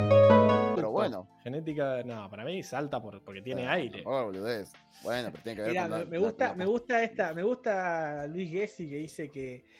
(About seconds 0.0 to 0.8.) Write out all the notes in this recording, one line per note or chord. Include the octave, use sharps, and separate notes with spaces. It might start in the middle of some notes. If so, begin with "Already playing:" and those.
Already playing: G#2 D#5
G#2 C#5
C#5
A3 B4
B3 C#5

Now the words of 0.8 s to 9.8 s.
pero bueno. Genética, no, para mí salta por, porque tiene Eh, aire. tampoco boludez. Bueno, pero tiene que ver Mirá, con la- me, la- gusta, la- me gusta esta, me gusta Luis Gessi que dice que